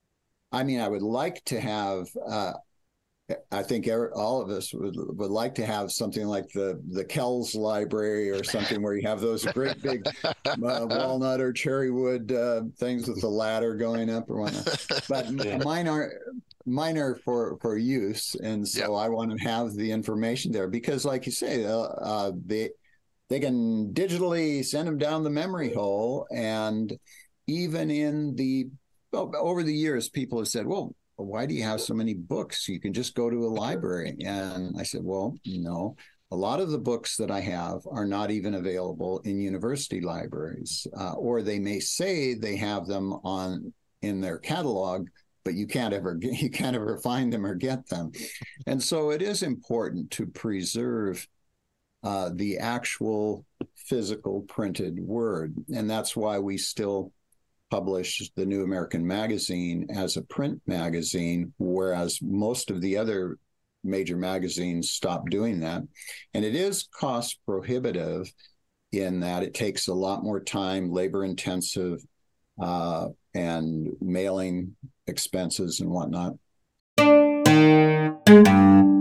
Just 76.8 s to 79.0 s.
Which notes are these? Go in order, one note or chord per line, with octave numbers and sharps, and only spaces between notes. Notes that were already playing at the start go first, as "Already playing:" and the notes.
D4
D#3
G#3
G2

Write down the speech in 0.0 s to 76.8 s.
I mean, I would like to have. Uh, I think er- all of us would would like to have something like the the Kells Library or something where you have those great big uh, walnut or cherry wood uh, things with the ladder going up or whatnot. But m- mine are mine are for for use, and so I want to have the information there because, like you say, uh, uh, they they can digitally send them down the memory hole, and even in the well, over the years, people have said, "Well, why do you have so many books? You can just go to a library." And I said, "Well, no." A lot of the books that I have are not even available in university libraries, uh, or they may say they have them on in their catalog, but you can't ever you can't ever find them or get them. And so it is important to preserve uh, the actual physical printed word, and that's why we still publish the New American Magazine as a print magazine, whereas most of the other major magazines stopped doing that. And it is cost prohibitive in that it takes a lot more time, labor intensive, uh, and mailing expenses and whatnot.